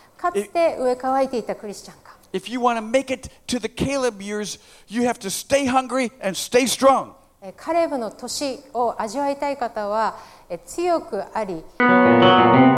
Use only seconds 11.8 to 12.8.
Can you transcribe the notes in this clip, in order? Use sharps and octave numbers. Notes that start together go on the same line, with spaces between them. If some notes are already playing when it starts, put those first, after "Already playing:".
Already playing: B3
F#3
A#2
F#3
A#2
C3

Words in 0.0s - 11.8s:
かつて上乾いていたクリスチャンか If you want to make it to the Caleb years, you have to stay hungry and stay strong. えーカレブの年を味わいたい方はえー強くあり